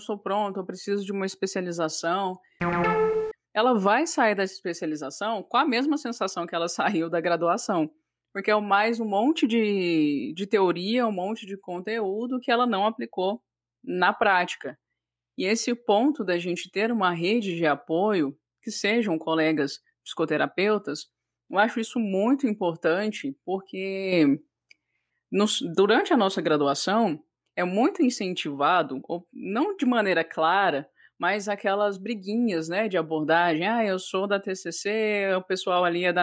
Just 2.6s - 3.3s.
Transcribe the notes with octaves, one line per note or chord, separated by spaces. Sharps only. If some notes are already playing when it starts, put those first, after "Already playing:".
F3
F3
A4